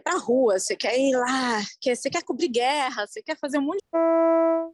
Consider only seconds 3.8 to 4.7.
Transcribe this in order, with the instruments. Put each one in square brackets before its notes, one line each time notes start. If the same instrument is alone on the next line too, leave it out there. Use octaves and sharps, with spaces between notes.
[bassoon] E4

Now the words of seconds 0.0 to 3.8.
para rua, você quer ir lá, quer, você quer cobrir guerra, você quer fazer um monte